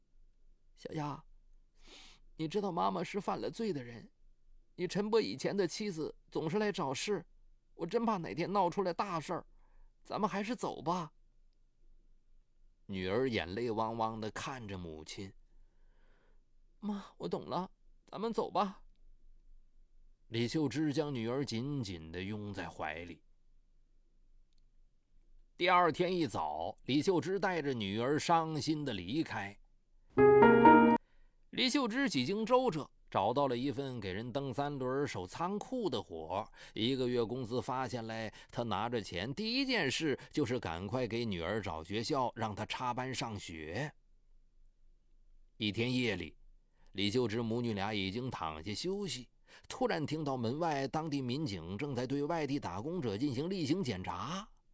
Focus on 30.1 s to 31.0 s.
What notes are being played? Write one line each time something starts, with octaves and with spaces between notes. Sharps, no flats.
C3 G#4
A#3 A#4
D#4 A#4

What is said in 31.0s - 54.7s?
李秀芝几经周折，找到了一份给人蹬三轮、守仓库的活一个月工资发下来，他拿着钱，第一件事就是赶快给女儿找学校，让她插班上学。一天夜里，李秀芝母女俩已经躺下休息，突然听到门外当地民警正在对外地打工者进行例行检查。